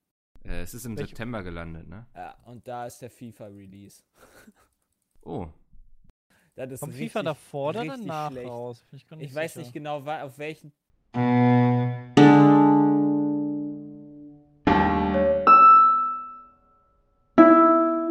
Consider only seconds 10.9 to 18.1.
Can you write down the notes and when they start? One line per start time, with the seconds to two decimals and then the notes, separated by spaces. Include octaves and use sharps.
11.14 B2
12.17 D3 G#3 D4
14.67 D#2 G3 A3 D4 E4 F4 G4 A5
15.14 C#5
15.47 E6
17.38 E4